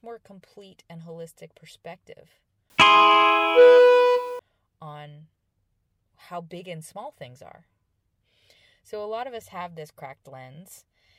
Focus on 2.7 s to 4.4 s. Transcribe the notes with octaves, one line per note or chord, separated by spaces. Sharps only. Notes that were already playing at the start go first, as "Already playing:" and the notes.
E4 G#4 C6
B4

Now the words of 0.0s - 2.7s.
more complete and holistic perspective